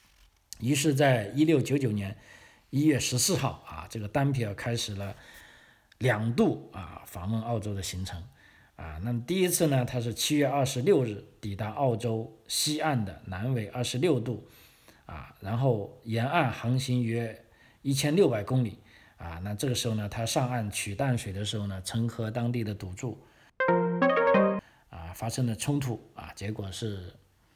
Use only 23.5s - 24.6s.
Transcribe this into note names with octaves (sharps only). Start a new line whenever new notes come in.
C5
F3 A#4
C4 C#5
D#5
A#4 C#5
C#5
G3 C5 D#5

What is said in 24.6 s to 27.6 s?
啊发生了冲突啊，结果是